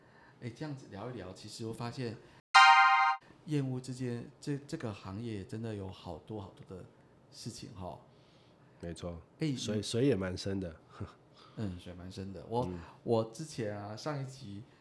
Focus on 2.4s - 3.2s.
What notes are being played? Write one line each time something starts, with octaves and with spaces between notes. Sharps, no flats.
G5 A#5 C6 D#6 F6 C7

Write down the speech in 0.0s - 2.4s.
哎，这样子聊一聊，其实我发现